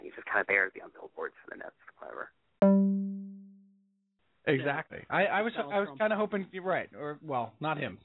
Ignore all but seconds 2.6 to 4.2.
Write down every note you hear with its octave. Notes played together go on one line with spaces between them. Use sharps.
G3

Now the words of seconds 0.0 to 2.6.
He's just kind of there to be on billboards for the Nets, whatever.